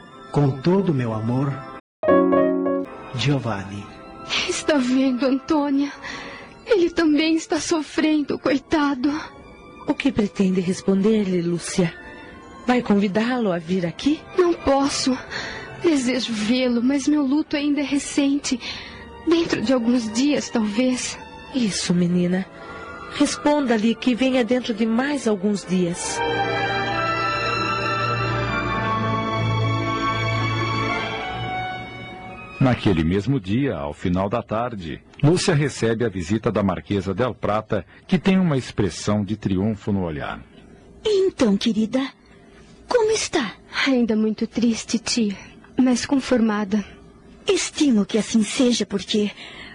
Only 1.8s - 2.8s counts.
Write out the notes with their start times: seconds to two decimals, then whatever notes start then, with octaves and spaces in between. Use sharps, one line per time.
2.03 D#5
2.08 F#3 C#4 E4 C#5
2.32 C#5
2.37 D#5
2.66 C#5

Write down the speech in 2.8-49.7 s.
Giovanni. Está vendo, Antônia? Ele também está sofrendo, coitado. O que pretende responder-lhe, Lúcia? Vai convidá-lo a vir aqui? Não posso. Desejo vê-lo, mas meu luto ainda é recente. Dentro de alguns dias, talvez. Isso, menina. Responda-lhe que venha dentro de mais alguns dias. Naquele mesmo dia, ao final da tarde, Lúcia recebe a visita da Marquesa Del Prata, que tem uma expressão de triunfo no olhar. Então, querida, como está? Ainda muito triste, tia, mas conformada. Estimo que assim seja, porque